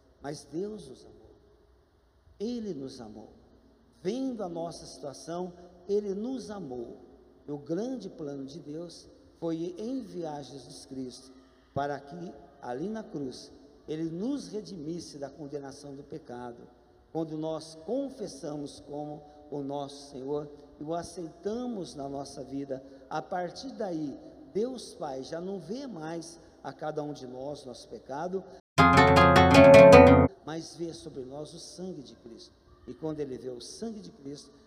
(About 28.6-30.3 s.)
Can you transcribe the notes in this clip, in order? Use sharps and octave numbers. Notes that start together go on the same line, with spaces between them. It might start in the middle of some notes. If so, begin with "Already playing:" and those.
F2 F4 G#4
C#3 F#4 A4
F2
F3 F4 G#4
F2 F#4 A4
C#3 A3 C#4
F2
F3 A3
F2 B3
C#3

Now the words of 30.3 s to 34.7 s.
mas vê sobre nós o sangue de Cristo. E quando ele vê o sangue de Cristo,